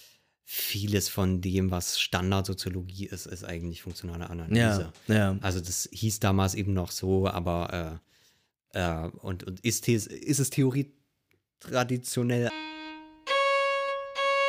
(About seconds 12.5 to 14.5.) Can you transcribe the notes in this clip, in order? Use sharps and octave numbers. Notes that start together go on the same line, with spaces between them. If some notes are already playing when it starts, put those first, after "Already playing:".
Already playing: D#4
C#5
C#5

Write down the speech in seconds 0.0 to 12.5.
vieles von dem, was Standardsoziologie ist, ist eigentlich funktionale Analyse. Ja, ja. Also das hieß damals eben noch so, aber äh, äh, und, und ist, ist es Theorie traditionell